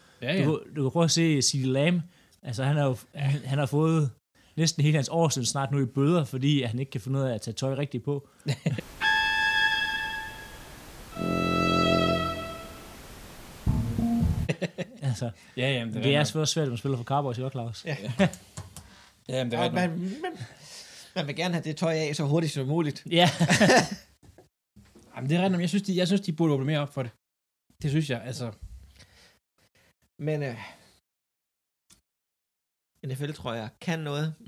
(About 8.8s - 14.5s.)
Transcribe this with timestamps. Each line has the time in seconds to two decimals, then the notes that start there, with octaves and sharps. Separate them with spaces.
9.01 A5 G#6
11.17 F1 E5
13.66 D1 B1 F#2
13.80 A#2
13.98 A3 A#3
14.20 G#1 E2 D#3 F#3
14.33 E1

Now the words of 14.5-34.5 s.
altså, ja, ja, men det, det er selvfølgelig svært, at man spiller for Cowboys, ikke Claus? Ja. Ja, men det er man, man, man vil gerne have det tøj af så hurtigt som muligt. Ja. Jamen, det er rigtigt, men jeg synes, de, jeg synes, de burde åbne mere op for det. Det synes jeg, altså. Men øh, NFL, tror jeg, kan noget.